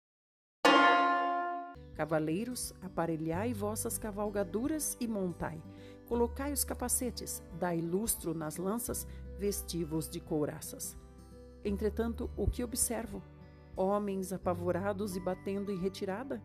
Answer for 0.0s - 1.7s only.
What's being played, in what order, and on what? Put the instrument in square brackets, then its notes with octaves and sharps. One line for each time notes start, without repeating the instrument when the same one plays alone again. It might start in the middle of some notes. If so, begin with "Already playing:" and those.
[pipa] C#4 F4